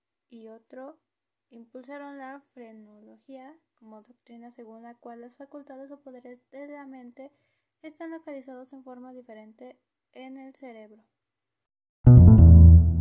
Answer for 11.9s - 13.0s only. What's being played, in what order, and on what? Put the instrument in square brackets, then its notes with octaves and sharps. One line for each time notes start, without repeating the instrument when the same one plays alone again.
[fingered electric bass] B2
F2
A2
E2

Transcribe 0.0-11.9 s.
y otro impulsaron la frenología como doctrina según la cual las facultades o poderes de la mente están localizados en forma diferente en el cerebro.